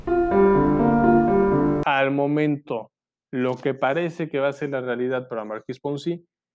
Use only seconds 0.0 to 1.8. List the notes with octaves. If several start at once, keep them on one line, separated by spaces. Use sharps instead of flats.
F4
G3
D3
A#3
F4
G3
D3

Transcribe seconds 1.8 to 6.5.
Al momento, lo que parece que va a ser la realidad para Marquis Ponzi